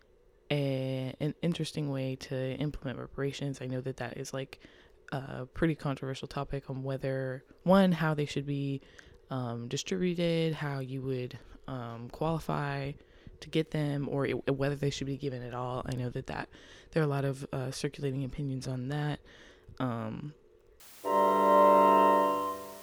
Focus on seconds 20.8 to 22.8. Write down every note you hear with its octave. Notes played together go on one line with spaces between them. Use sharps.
D2 G2 G3 E5 A#5 C6